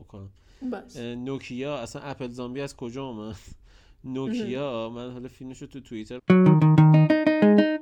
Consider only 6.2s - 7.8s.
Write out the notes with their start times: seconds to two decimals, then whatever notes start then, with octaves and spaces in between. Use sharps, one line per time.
6.30 F#3
6.46 D#3
6.62 D#3
6.78 D#3
6.94 D#4
7.10 D#4
7.27 D#4
7.42 G#3
7.58 D#4